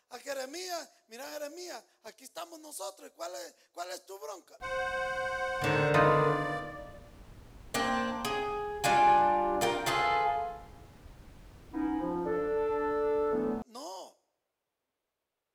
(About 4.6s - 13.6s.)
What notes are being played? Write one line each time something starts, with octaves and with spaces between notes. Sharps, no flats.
C5 F#5
D3 D#3
B3 D#4 F4 D5
A#3 C4 D4 G5
G#4
G3 D4 F4 G#5
F4 A#4 G5
F4 G#4 A4 B4
B3 C#4 D#4 E4
F3
D4 A4
D3 E3 F#3 A3 B3